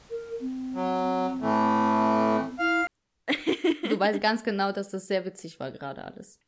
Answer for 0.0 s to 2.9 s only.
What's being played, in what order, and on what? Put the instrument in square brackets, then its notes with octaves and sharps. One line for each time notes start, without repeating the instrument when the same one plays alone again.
[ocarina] A#4
C4
[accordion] F#3
A2 E3 A3
[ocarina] E4 [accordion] F5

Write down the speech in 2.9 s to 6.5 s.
Du weißt ganz genau, dass das sehr witzig war gerade alles.